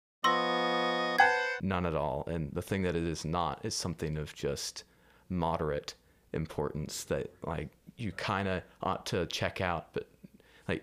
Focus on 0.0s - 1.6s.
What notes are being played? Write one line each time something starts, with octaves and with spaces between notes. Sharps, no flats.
F3 B3 D#5 C6 C#6 E6 A#6
B4 C5 F#5 A5 G#6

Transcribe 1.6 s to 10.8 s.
none at all, and the thing that it is not is something of just moderate importance that like you kind of ought to check out, but like